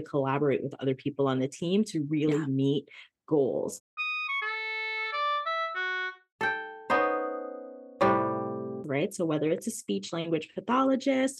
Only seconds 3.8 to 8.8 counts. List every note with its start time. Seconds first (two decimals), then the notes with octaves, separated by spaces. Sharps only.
3.98 D#6
4.29 C#6
4.42 A4
5.13 D5
5.46 E5
5.76 F#4
6.41 A4 G5
6.90 B3 C#4 D#4 C5
8.01 A2 C3 G3